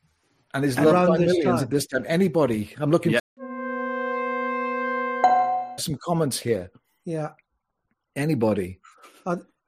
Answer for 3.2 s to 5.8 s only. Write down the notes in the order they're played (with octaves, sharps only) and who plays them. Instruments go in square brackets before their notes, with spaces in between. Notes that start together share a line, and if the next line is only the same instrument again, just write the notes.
[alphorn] B3 [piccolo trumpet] C5
[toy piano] F#5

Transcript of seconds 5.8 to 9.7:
for some comments here. Yeah. Anybody? Uh,